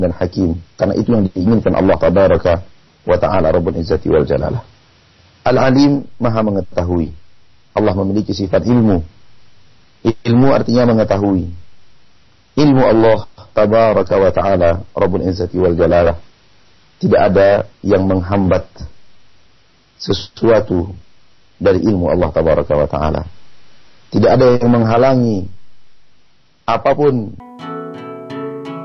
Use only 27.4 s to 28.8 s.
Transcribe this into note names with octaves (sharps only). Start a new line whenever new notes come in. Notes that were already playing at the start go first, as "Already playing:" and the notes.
Already playing: B3
E3 C#4 F#4 A4
B2 A3 E4
C#3 A3 E4
E3 C#4 E4